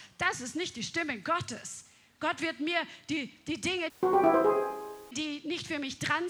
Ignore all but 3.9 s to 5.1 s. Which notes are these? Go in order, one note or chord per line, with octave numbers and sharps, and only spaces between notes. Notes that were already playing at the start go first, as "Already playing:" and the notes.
F#4
G4
E4
C5
G#4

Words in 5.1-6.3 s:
die nicht für mich dran